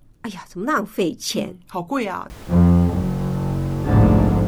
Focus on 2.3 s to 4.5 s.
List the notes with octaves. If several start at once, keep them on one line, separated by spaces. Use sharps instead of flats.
F2
F#1
F1 A#1 G#2 D3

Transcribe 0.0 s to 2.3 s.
哎呀，怎么浪费钱，好贵啊！